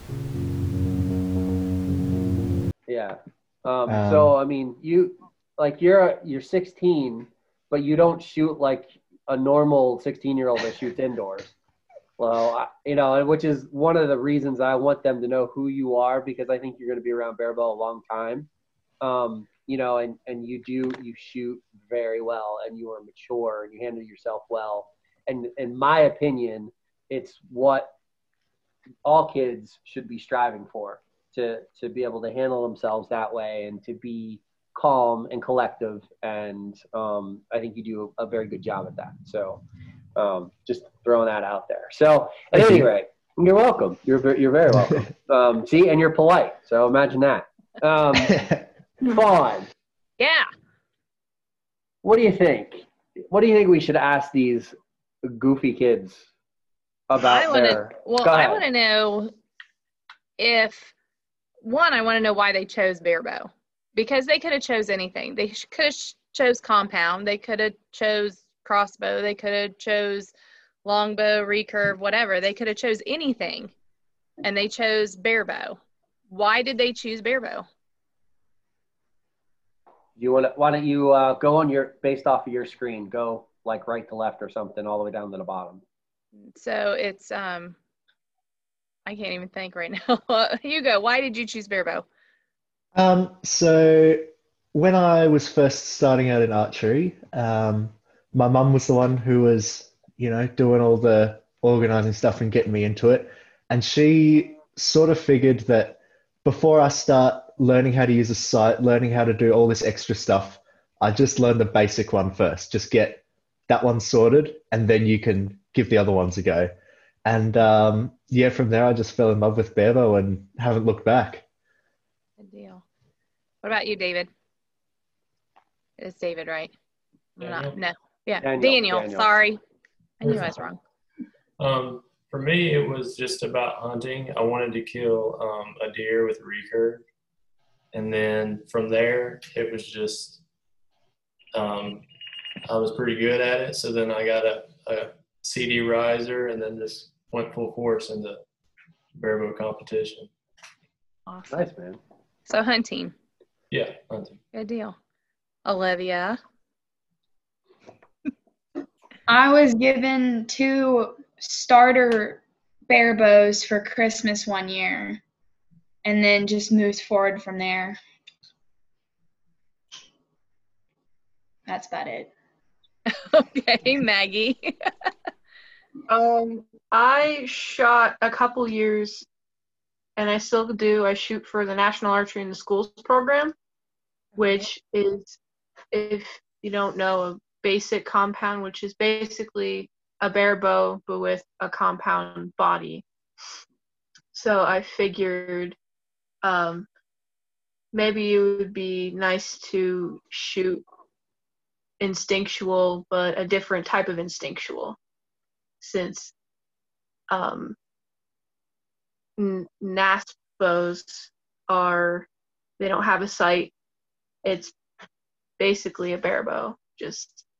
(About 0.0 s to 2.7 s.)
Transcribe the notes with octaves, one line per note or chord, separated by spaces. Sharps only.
A#2 C#3
F#2 A#2
F2 G#2
F#2
F#2
F2
F#2
F2
F#2
F#2
F#2
C#3 F3
F#2 A#2
F#2 A#2
F2 G#2
F#2 A#2
C#3 F3